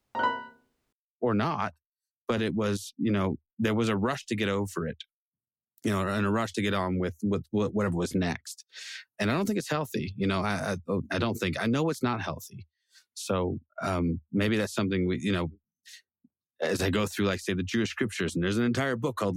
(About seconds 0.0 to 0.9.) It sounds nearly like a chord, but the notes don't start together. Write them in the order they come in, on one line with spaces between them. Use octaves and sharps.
A#5 F#6 B5